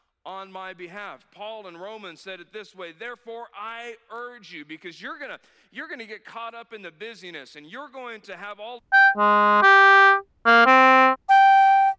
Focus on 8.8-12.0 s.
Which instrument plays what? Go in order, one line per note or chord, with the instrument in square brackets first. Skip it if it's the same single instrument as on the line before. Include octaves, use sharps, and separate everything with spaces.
[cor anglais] G5
G#3
G4
A#3
C4
[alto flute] G5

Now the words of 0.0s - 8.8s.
on my behalf. Paul in Romans said it this way, therefore I urge you because you're going to you're going to get caught up in the busyness and you're going to have all